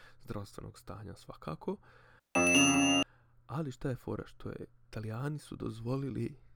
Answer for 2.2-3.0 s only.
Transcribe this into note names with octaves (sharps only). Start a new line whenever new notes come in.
F2 E7
E7
C#3 F7
C#3 E7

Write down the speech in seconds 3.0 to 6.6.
ali šta je fora što je, italijani su dozvolili